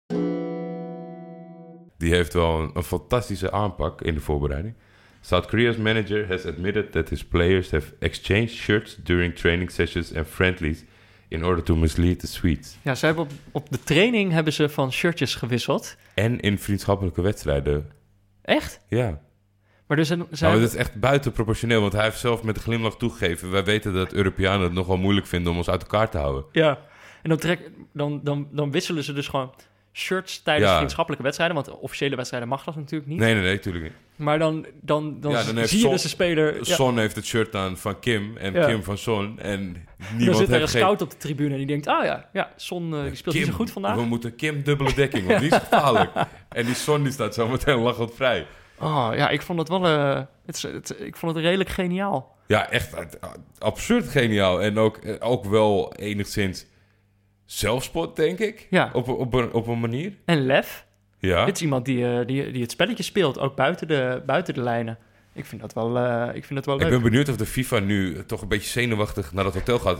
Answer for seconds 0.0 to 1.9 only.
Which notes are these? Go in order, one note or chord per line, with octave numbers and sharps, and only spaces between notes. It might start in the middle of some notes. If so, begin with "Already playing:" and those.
E3 F3 B3 D4 G#4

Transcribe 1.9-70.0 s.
die heeft wel een, een fantastische aanpak in de voorbereiding. South Korea's manager has admitted that his players have exchanged shirts during training sessions and friendlies in order to mislead the Swedes. ja, ze hebben op, op de training hebben ze van shirtjes gewisseld. En in vriendschappelijke wedstrijden. Echt? Ja. Maar dus ze Nou, dat is echt buitenproportioneel, want hij heeft zelf met een glimlach toegegeven. Wij weten dat Europeanen het nogal moeilijk vinden om ons uit elkaar te houden. Ja. En dan, trek, dan, dan, dan wisselen ze dus gewoon shirts tijdens Ja. vriendschappelijke wedstrijden. Want officiële wedstrijden mag dat natuurlijk niet. Nee, nee, nee, natuurlijk niet. Maar dan, dan, dan, Ja, dan zie je dus de speler... Ja, Son heeft het shirt aan van Kim en. Kim van Son. En dan niemand zit er een scout op de tribune en die denkt... Ah ja, ja Son eh, die speelt niet zo goed vandaag. We moeten Kim dubbele dekking, want die is gevaarlijk. en die Son die staat zo meteen lachend vrij. Oh ja, ik vond het wel... eh, het, ik vond het redelijk geniaal. Ja, echt eh, absurd geniaal. En ook, ook wel enigszins zelfspot, denk ik. Ja. Op, op, een, op een manier. En Lef, Ja. dit is iemand die, eh, die, die het spelletje speelt. Ook buiten de, buiten de lijnen. Ik vind dat wel, eh, ik vind dat wel Ik leuk. ben benieuwd of de FIFA nu toch een beetje zenuwachtig naar dat hotel gaat.